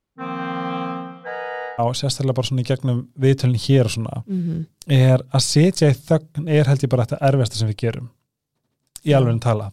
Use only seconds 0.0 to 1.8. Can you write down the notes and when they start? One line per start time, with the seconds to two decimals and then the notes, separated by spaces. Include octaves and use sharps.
0.18 D#3 F3 A#3 C4
1.24 A#4 B4 D#5 F#5 G#5 A#5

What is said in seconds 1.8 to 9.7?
á, sérstaklega bara svona í gegnum viðtölinn hér og svona, mm er að setja í þögn er held ég bara þetta erfiðasta sem við gerum í alveg en tala,